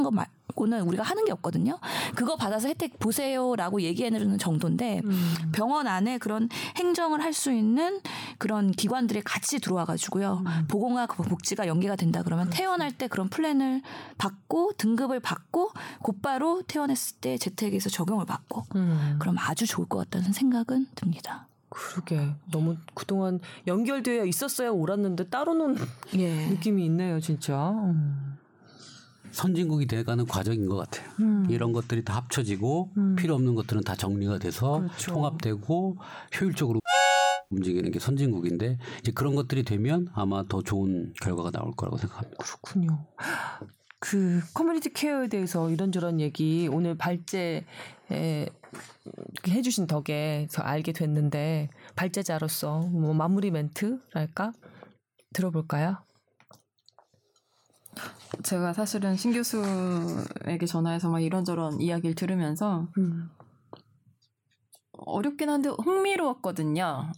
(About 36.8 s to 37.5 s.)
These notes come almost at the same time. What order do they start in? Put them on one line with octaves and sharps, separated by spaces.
F#5 G#5 C#5